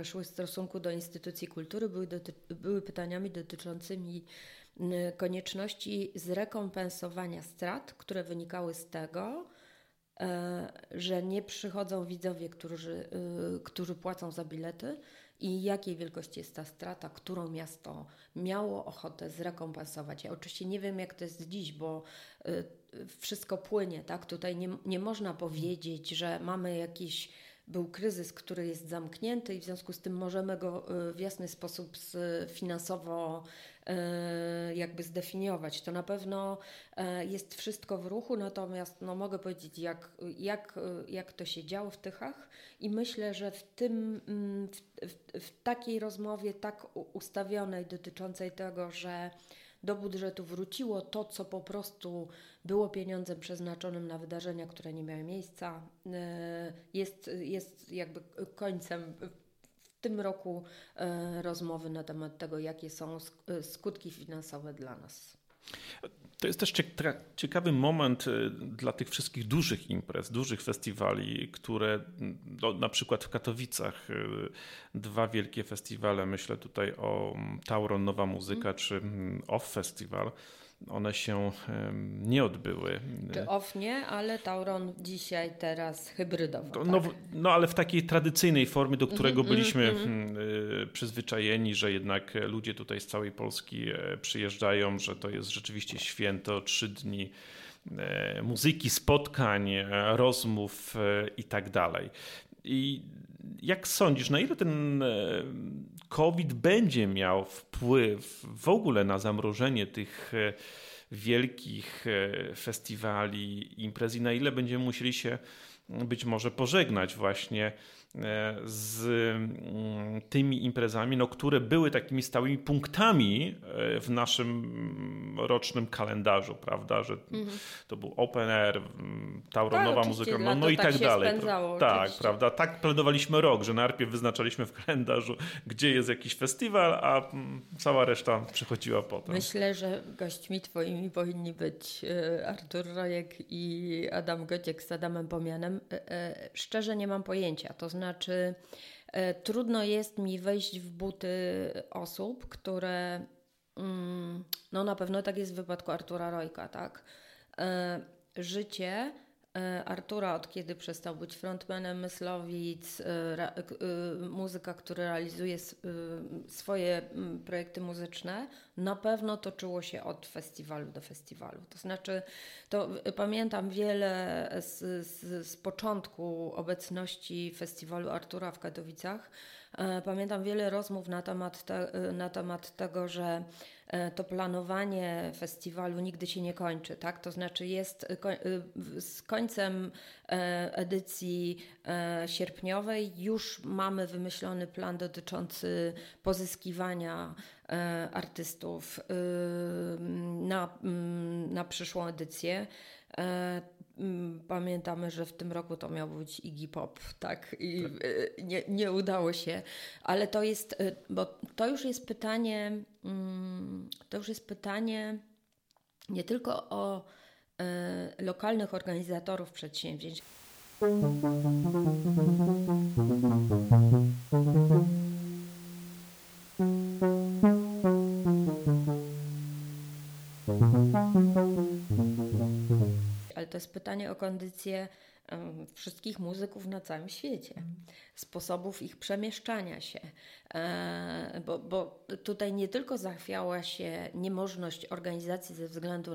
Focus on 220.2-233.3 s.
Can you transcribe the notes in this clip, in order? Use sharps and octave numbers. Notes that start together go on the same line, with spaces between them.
G#3
D3
D3
D3
F3
F3
D#3
F3
D#3
F3
F3
F#3
F3
A#2
B2
B2
A#2
G#2
A#2
B2
D3
D3
D#3
D#3
F3
F#3
F#3
G#3
F#3
F3
D#3
D3
D3
G#2
A#2
B2
G#3
F#3
F#3
F3
G#2
A#2
A#2
G#2
A#2
A#2
G#2